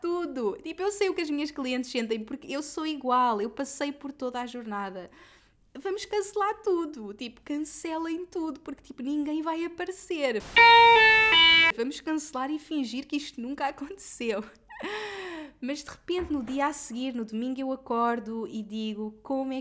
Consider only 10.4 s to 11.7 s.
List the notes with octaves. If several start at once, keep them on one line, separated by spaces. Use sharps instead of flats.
A#4
A4
E4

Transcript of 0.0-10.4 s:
tudo. Tipo, eu sei o que as minhas clientes sentem porque eu sou igual, eu passei por toda a jornada. Vamos cancelar tudo, tipo, cancelem tudo, porque tipo, ninguém vai aparecer.